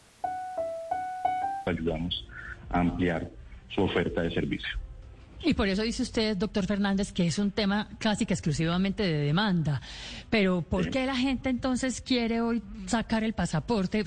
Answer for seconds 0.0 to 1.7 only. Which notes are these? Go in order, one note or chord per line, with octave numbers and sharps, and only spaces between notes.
F#5
E5
F#5
F#5
G5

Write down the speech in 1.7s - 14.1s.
ayudamos ampliar su oferta de servicio. Y por eso dice usted, doctor Fernández, que es un tema casi que exclusivamente de demanda. Pero ¿por qué la gente entonces quiere hoy sacar el pasaporte?